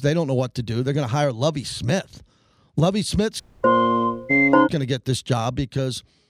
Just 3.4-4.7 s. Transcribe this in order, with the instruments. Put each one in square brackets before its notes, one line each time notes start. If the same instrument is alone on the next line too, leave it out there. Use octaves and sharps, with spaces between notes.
[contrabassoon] A#2 [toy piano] C5 [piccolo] C6
[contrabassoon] C#3 [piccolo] C7
[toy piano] D#4 C5 A#5 [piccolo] C6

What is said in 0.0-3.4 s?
They don't know what to do. They're going to hire Lovie Smith. Lovie Smith's